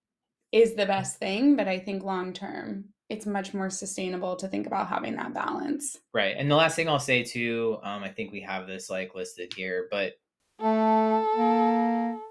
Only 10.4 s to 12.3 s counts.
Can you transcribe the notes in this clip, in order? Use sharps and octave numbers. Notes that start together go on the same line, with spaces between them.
A3 A4
A#3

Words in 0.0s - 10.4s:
is the best thing, but I think long term, it's much more sustainable to think about having that balance. Right. And the last thing I'll say too, um, I think we have this like listed here, but